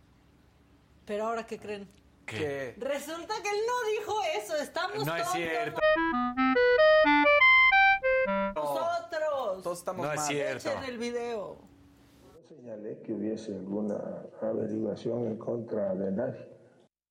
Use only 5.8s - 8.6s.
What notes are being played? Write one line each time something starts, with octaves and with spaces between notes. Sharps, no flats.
D#5
E4
B3
C4
B4
D#5
D4
D5
C6
G5
C5
G3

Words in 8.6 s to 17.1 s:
nosotros. todos estamos No es mal. cierto. Echen el video. No señalé que hubiese alguna averiguación en contra de nadie.